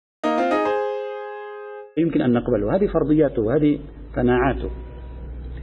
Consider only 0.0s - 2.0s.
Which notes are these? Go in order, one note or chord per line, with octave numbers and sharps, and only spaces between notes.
A#3 D#4
C4 F4
D#4 G#4
G#4 C5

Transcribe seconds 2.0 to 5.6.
يمكن أن نقبله. هذه فرضياته هذه قناعاته.